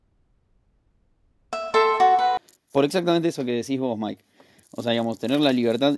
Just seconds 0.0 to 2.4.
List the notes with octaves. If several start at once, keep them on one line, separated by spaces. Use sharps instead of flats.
E5
A4 E5 G5 C6
F#4
B4